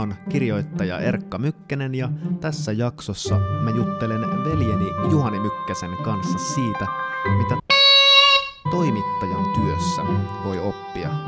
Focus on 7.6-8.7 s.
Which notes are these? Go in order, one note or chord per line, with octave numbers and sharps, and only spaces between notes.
C#5